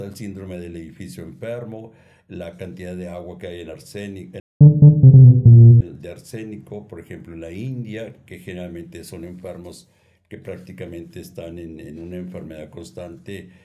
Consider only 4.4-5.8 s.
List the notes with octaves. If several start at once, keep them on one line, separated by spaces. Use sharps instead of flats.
D3
D3
C3
C3
B2
A#2